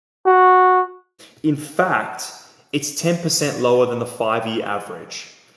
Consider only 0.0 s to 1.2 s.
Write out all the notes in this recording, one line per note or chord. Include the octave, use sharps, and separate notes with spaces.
F#4